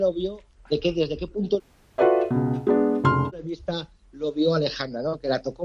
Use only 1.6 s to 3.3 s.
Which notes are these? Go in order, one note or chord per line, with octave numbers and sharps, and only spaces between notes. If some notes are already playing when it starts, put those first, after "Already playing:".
F4 F#4 A4 B4 D5 E5
C#2 B2
G#3 B3 D4
F1 C#2 C6 F6